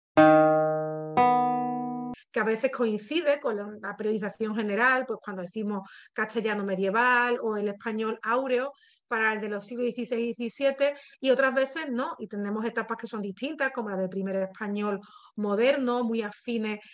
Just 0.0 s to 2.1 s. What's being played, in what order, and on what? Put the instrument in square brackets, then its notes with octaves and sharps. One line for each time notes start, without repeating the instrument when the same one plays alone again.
[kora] D#3
B3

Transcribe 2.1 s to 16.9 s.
que a veces coincide con la periodización general, pues cuando decimos castellano medieval o el español áureo, para el de los siglos XVI y XVII y otras veces no, y tenemos etapas que son distintas, como la del primer español moderno, muy afines